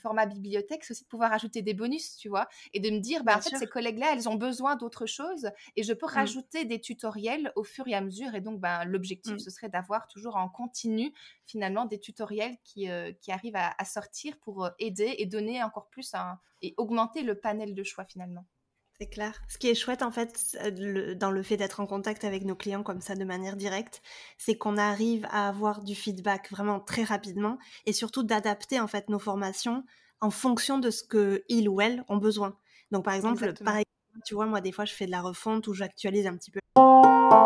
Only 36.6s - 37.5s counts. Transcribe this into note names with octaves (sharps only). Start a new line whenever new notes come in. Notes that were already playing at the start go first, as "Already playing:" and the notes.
C4
A#4
A3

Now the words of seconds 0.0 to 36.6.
format bibliothèque, c'est aussi de pouvoir ajouter des bonus, tu vois, et de me dire, ben, en fait, ces collègues-là, elles ont besoin d'autre chose, et je peux mmh. rajouter des tutoriels au fur et à mesure. Et donc, ben, l'objectif, mmh. ce serait d'avoir toujours en continu finalement des tutoriels qui, euh, qui arrivent à, sortir pour euh, aider et donner encore plus et augmenter le panel de choix finalement. C'est clair. Ce qui est chouette en fait euh, dans le fait d'être en contact avec nos clients comme ça de manière directe, c'est qu'on arrive à avoir du feedback vraiment très rapidement et surtout d'adapter en fait nos formations en fonction de ce que ils ou elles ont besoin. Donc par exemple, pareil tu vois, moi, des fois, je fais de la refonte ou j'actualise un petit peu